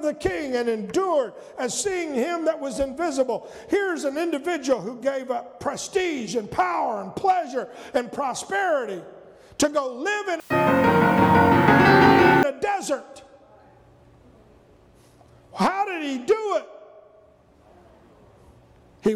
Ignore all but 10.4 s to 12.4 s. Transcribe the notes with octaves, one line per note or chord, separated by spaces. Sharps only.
C#3 F3 D#5
F#1 C5
F#2 D#3 A#4
F#1
F#2 D#3
F#1 A#4
E2 C#3 F3
F#1 G#4
F#4
E2 C#3 F3 G4
G1 G4
C#3 F3 F#4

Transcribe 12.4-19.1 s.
a desert. How did he do it? He